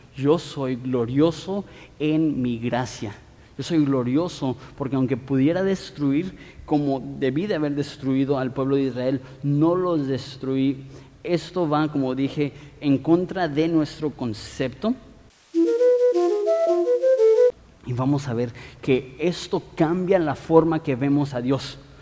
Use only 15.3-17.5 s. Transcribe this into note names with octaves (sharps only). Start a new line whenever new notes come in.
E4
A#4
B4
B4
F4
G#4
E5
F4
B4
C5
A4
B4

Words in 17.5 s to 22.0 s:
y vamos a ver que esto cambia la forma que vemos a Dios.